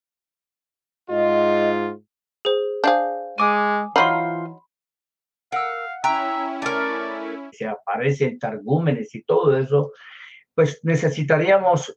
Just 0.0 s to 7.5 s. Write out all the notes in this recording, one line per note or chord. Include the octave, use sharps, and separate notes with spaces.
G#2 F4 D#5
G#4 C5
D4 G#4 C5 F5 G6
G#3 G#5 D6 D#6
E3 F#3 D#4 F4 C5 B5 C6
A#4 F5 F#5 E6
C#4 E4 E5 G5 A#5 C#6 F#6
A3 A#4 D5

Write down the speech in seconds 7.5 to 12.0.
se aparece en targúmenes y todo eso, pues necesitaríamos